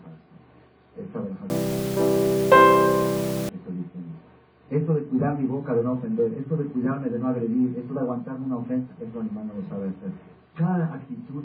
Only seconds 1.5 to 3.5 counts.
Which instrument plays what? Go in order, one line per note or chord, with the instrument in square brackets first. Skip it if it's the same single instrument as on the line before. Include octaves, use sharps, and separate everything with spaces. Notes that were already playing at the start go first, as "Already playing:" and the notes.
Already playing: [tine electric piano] C3 E3 G3
C3 E3 G3
[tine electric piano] C3 E3 G3 [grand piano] C5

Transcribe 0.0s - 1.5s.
sabe esta verdad